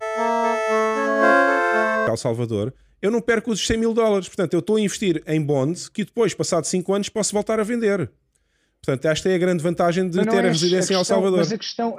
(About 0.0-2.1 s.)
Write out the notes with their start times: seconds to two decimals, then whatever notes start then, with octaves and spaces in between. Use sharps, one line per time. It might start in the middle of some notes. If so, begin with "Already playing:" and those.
Already playing: A4 E5
0.17 A#3
0.43 A4
0.69 A3
0.96 C#4
1.21 F4 C5
1.47 A4
1.73 A3